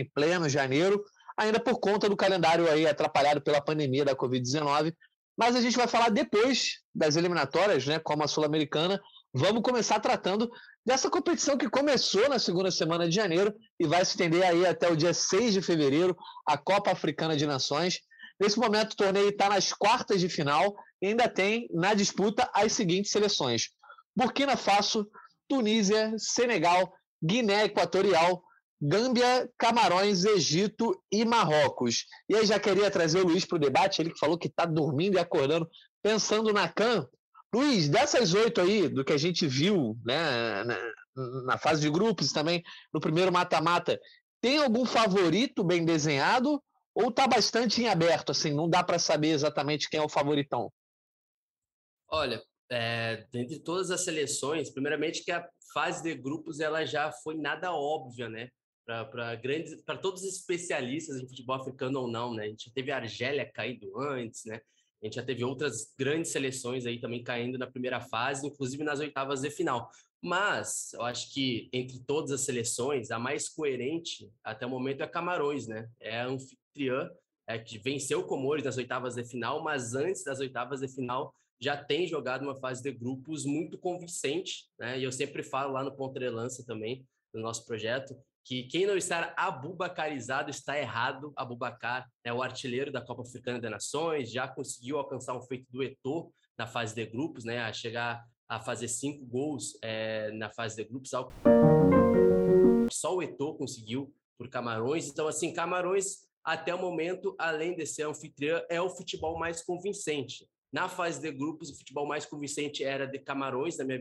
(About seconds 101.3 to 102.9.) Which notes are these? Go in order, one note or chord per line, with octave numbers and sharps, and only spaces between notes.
A#3 D5
D#3
A#4
F#2
A#3 C5
F#3 A#4
F#3
F#3
A#3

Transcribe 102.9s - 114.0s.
que só o Eto'o conseguiu por Camarões. Então, assim, Camarões, até o momento, além de ser anfitriã, é o futebol mais convincente. Na fase de grupos, o futebol mais convincente era de Camarões, na minha